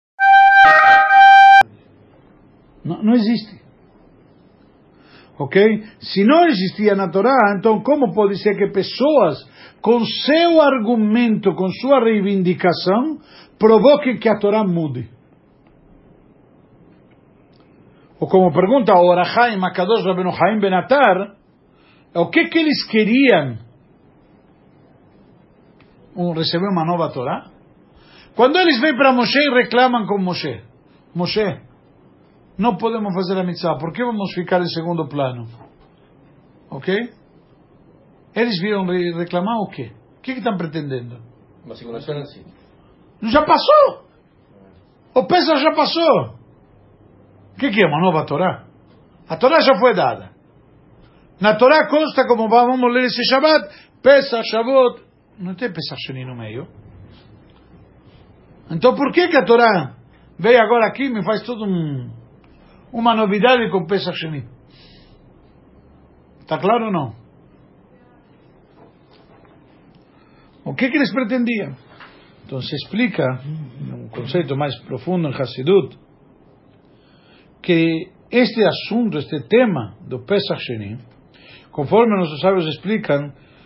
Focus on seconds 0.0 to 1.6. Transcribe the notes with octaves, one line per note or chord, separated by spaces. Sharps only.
G5
G5
D#5
G5
G5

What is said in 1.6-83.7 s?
Não, não existe. Ok? Se não existia na Torá, então como pode ser que pessoas, com seu argumento, com sua reivindicação, provoquem que a Torá mude? Ou como pergunta o Orachaim Akadosh Rabbeinu Chaim Benatar, o que que eles queriam? Um, receber uma nova Torá? Quando eles vêm para Moshe e reclamam com Moshe, Moshe, não podemos fazer a mitzvah, por que vamos ficar em segundo plano? Ok? Eles viram reclamar o quê? O que, estão pretendendo? Uma segunda chance. Já passou! O Pesach já passou! O que, que é uma nova Torá? A Torá já foi dada. Na Torá consta, como vamos ler esse Shabbat, Pesach, Shavuot. Não tem Pesach Sheni no meio. Então por que, que a Torá veio agora aqui e me faz tudo um, uma novidade com Pesach Sheni? Está claro ou não? O que, que eles pretendiam? Então se explica, um conceito mais profundo em Hassidut, que este assunto, este tema do Pesach Sheni, conforme nossos sábios explicam,